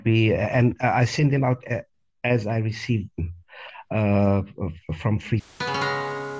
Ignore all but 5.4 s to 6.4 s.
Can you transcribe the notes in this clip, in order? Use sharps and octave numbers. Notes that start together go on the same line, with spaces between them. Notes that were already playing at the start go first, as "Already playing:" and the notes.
B3
C#3
C#4
G#3